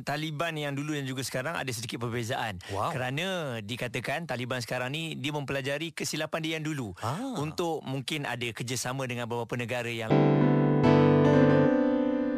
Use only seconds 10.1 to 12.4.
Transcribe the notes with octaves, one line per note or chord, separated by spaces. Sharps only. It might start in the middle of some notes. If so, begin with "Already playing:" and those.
Already playing: D3 G3 A3 B3 C4 E4
A3
B3
G2 D3 A3 B3 E4 A4
D4
C4
B3
C4